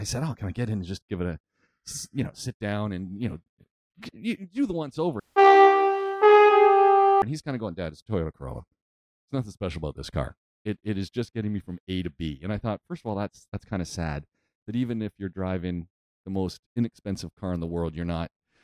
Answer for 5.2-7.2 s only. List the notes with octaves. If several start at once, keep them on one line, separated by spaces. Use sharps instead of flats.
G4
G#4
G4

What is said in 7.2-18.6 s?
And he's kind of going, Dad, it's a Toyota Corolla. There's nothing special about this car. It it is just getting me from A to B. And I thought, first of all, that's that's kind of sad that even if you're driving the most inexpensive car in the world, you're not